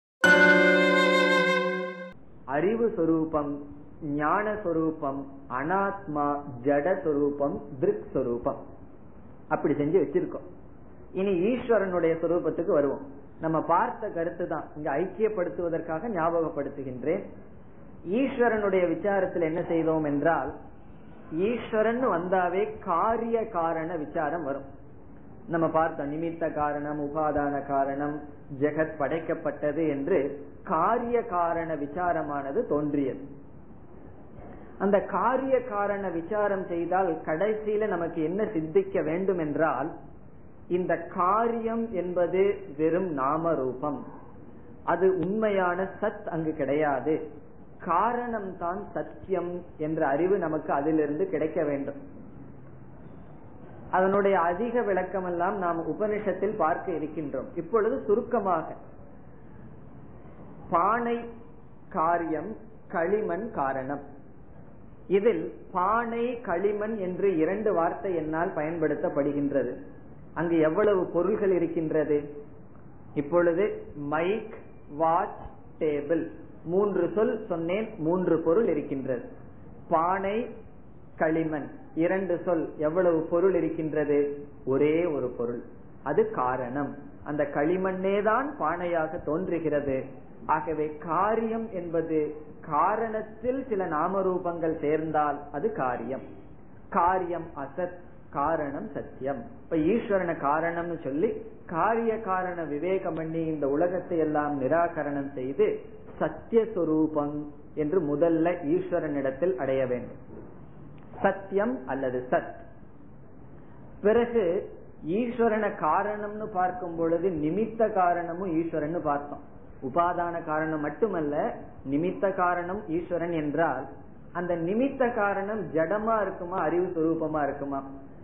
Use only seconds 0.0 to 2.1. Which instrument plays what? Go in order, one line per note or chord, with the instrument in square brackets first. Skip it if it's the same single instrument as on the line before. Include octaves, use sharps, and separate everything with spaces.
[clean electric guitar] F3 D4 [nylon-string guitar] F#3 [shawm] C5 [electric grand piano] F#6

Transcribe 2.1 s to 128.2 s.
அறிவு சொரூபம் ஞான சொரூபம் அனாத்மா ஜட சொரூபம் திருக் சொரூபம். அப்படி செஞ்சு வச்சிருக்கோம். இனி ஈஸ்வரனுடைய சொரூபத்துக்கு வருவோம். நம்ம பார்த்த கருத்து தான். இங்க ஐக்கியப்படுத்துவதற்காக ஞாபகப்படுத்துகின்றேன். ஈஸ்வரனுடைய விசாரத்தில் என்ன செய்தோம் என்றால் ஈஸ்வரன் வந்தாவே காரிய காரண விசாரம் வரும். நம்ம பார்த்தோம் நிமித்த காரணம் உபாதான காரணம் ஜெகத் படைக்கப்பட்டது என்று காரிய காரண விசாரமானது தோன்றியது. அந்த காரிய காரண விசாரம் செய்தால் கடைசியில நமக்கு என்ன சித்திக்க வேண்டும் என்றால் இந்த காரியம் என்பது வெறும் நாம ரூபம் அது உண்மையான சத் அங்கு கிடையாது. காரணம் தான் சத்தியம் என்ற அறிவு நமக்கு அதிலிருந்து கிடைக்க வேண்டும். அதனுடைய அதிக விளக்கம் எல்லாம் நாம் உபனிஷத்தில் பார்க்க இருக்கின்றோம். இப்பொழுது சுருக்கமாக. பானை காரியம் களிமண் காரணம். இதில் பானை களிமண் என்று இரண்டு வார்த்தை என்னால் பயன்படுத்தப்படுகின்றது. அங்கு எவ்வளவு பொருள்கள் இருக்கின்றது? இப்பொழுது மைக் வாட்ச் டேபிள். மூன்று சொல் சொன்னேன் மூன்று பொருள் இருக்கின்றது. பானை களிமண். இரண்டு சொல் எவ்வளவு பொருள் இருக்கின்றது? ஒரே ஒரு பொருள். அது காரணம். அந்த களிமண்ணே தான் பானையாக தோன்றுகிறது. ஆகவே காரியம் என்பது காரணத்தில் சில நாமரூபங்கள் சேர்ந்தால் அது காரியம். காரியம் அசத் காரணம் சத்தியம். இப்ப ஈஸ்வரன காரணம்னு சொல்லி காரிய காரண விவேகம் பண்ணி இந்த உலகத்தை எல்லாம் நிராகரணம் செய்து சத்தியஸ்வரூபம் என்று முதல்ல ஈஸ்வரனிடத்தில் அடைய வேண்டும். அசத்தியம் அல்லது சத். பிறகு ஈஸ்வரனை காரணம்னு பார்க்கும் பொழுது நிமித்த காரணமும் ஈஸ்வரன் பார்த்தோம். உபாதான காரணம் மட்டுமல்ல நிமித்த காரணம் ஈஸ்வரன் என்றால் அந்த நிமித்த காரணம் ஜடமா இருக்குமா அறிவு சுரூபமா இருக்குமா?